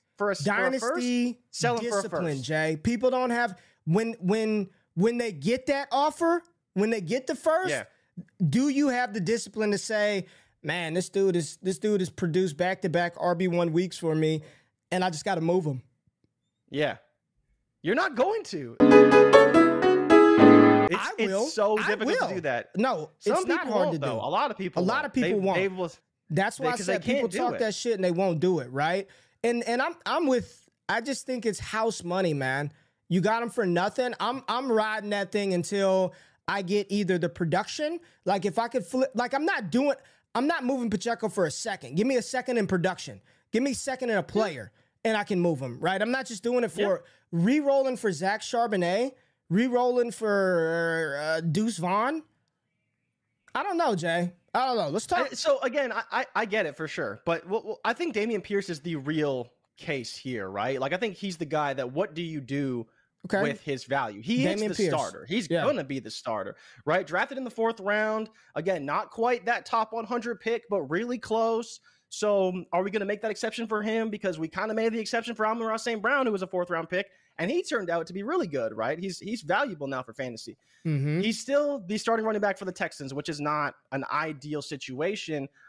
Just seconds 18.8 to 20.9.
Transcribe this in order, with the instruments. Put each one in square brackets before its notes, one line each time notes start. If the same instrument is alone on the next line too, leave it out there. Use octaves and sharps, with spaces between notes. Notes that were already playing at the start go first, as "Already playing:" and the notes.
Already playing: [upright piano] C#3 G#3 B3 D4
G#4 B4
G#4 B4
A4 C#5
E4
F#4
E4 G#4
A2 G#3 B3 D4